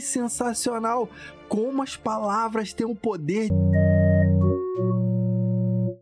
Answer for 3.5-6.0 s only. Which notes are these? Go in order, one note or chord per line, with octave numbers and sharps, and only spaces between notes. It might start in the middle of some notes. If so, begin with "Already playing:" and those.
Already playing: F#2 D#3 F#3
D#5
F#4
A#2 F#3